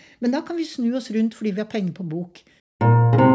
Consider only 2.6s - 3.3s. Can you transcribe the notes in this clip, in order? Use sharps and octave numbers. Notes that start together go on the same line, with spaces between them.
A#2
C#3
C3